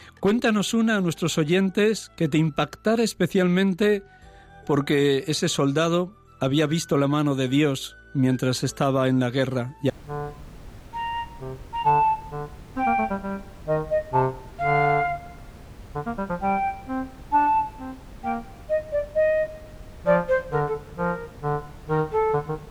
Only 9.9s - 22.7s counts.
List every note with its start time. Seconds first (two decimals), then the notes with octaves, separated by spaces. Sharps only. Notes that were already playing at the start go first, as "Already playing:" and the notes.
10.02 D3
10.93 A#5
11.39 C3
11.73 A#5
11.84 D3 A5
12.30 D3
12.76 C4 G5
12.87 A#3
12.98 A3
13.10 G3
13.22 G3
13.67 D#3 D#5
13.90 D#5
14.12 C3 A5
14.58 D3 F5
15.95 D3
16.06 A#3
16.18 G3
16.30 F3
16.41 G3 G5
16.87 C4
17.32 D4 A5
17.78 C4
18.23 A#3 G5
18.69 D#5
18.92 D5
19.15 D#5
20.05 F3 D5
20.28 C5
20.51 D3 A#4
20.67 A4
20.97 F3 A#4
21.42 D3
21.89 D#3 A#4
22.11 A4
22.34 D3
22.49 D#3